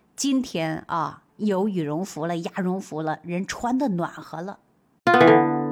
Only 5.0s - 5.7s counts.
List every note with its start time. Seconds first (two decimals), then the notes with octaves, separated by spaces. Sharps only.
5.07 F4
5.14 B3
5.21 E3
5.27 D3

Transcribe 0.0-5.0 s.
今天啊，有羽绒服了、鸭绒服了，人穿的暖和了。